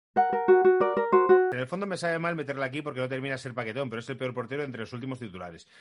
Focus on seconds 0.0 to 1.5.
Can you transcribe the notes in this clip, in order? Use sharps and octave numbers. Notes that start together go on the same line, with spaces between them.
A#4 F#5
A#4
F#4
F#4
A#4 D5
A#4
F#4 C5
F#4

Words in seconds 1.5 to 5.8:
En el fondo me sabe mal meterla aquí porque no termina ser paquetón, pero es el peor portero entre los últimos titulares.